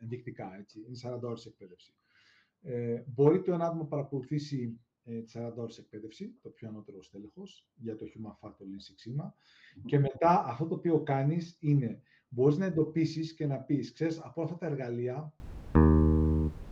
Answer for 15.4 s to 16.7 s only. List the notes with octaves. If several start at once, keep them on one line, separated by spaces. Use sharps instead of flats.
D#2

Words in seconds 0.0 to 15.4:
ενδεικτικά, έτσι, είναι 40 ώρες εκπαίδευση. Ε, μπορεί το ένα άτομο να παρακολουθήσει ε, 40 ώρες εκπαίδευση, το πιο ανώτερο στέλεχος, για το Human Factor Lean Six Και μετά αυτό το οποίο κάνεις είναι, μπορείς να εντοπίσεις και να πεις, ξέρεις, από αυτά τα εργαλεία,